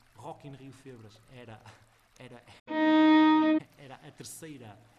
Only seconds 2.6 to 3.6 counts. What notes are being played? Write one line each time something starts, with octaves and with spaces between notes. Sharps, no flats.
D#4